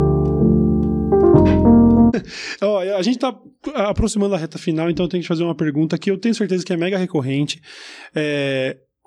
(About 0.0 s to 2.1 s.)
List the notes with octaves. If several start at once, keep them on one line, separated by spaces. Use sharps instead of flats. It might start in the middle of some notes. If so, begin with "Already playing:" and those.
Already playing: D2 D3 F3 A3 G4
D2 D3 F3 A3
G4
F4
F1 F2 C3 G3 D#4
A#3
A#3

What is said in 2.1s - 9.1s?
Ó, a gente tá aproximando da reta final, então eu tenho que fazer uma pergunta que eu tenho certeza que é mega recorrente. É...